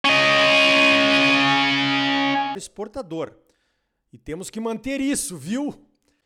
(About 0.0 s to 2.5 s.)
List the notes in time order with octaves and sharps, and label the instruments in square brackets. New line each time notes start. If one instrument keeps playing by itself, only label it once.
[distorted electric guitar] C#4 D#5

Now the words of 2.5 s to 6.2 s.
exportador. E temos que manter isso, viu?